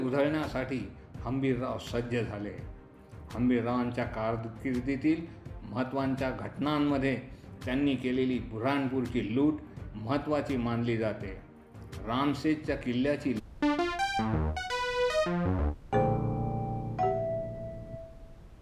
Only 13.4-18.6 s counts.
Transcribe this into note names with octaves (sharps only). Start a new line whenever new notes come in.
D4
F4
G5
A2
D#2
F#5
B4
D#5
F3
F#2
D2
A#1 A2 D3 G#4 C5 G5
G4 E5 F#5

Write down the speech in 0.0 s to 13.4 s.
उधळण्यासाठी हंबीरराव सज्ज झाले. हंबीररावांच्या कारकिर्दीतील महत्त्वांच्या घटनांमध्ये त्यांनी केलेली बुऱ्हाणपूरची लूट महत्त्वाची मानली जाते. रामसेजच्या किल्ल्याची